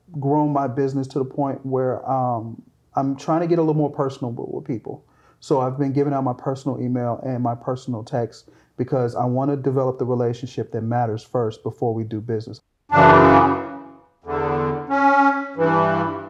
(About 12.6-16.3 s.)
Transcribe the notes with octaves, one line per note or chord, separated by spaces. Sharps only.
F#2 C#3 E3 D4
E2 D3
C#4
G2 E3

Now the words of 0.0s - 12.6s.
grown my business to the point where um, I'm trying to get a little more personal with people. So I've been giving out my personal email and my personal text because I want to develop the relationship that matters first before we do business.